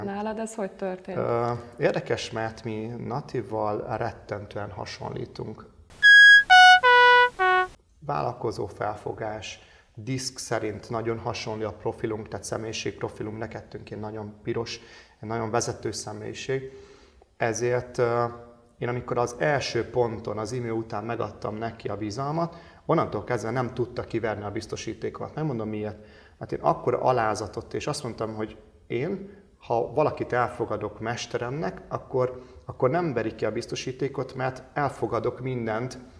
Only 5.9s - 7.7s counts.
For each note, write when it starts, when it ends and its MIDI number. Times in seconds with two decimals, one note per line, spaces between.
6.03 6.38 92
6.50 6.74 78
6.84 7.24 71
7.39 7.61 66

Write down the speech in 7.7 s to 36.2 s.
Vállalkozó felfogás, diszk szerint nagyon hasonló a profilunk, tehát személyiségprofilunk, nekettünk egy nagyon piros, egy nagyon vezető személyiség. Ezért én amikor az első ponton, az imő után megadtam neki a bizalmat, onnantól kezdve nem tudta kiverni a biztosítékomat. Megmondom miért. Hát én akkor alázatot, és azt mondtam, hogy én, ha valakit elfogadok mesteremnek, akkor, akkor nem veri ki a biztosítékot, mert elfogadok mindent,